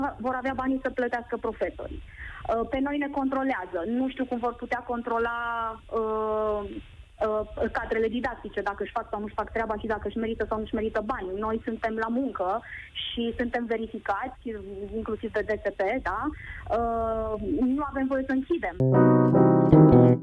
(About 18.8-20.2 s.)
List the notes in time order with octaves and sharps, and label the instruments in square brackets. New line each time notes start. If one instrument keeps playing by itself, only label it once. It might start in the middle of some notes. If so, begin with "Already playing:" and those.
Already playing: [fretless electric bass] C3
[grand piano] F#3 B3 D#4 F#4
E3 G3 C4 D#4 F#4
[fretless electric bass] D#3 [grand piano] E3 G3 C4 D#4 F#4
[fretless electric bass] B2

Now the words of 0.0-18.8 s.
vor avea banii să plătească profesorii. Uh, pe noi ne controlează. Nu știu cum vor putea controla uh, uh, cadrele didactice, dacă își fac sau nu-și fac treaba și dacă își merită sau nu-și merită bani. Noi suntem la muncă și suntem verificați, inclusiv de DSP, da? Uh, nu avem voie să închidem.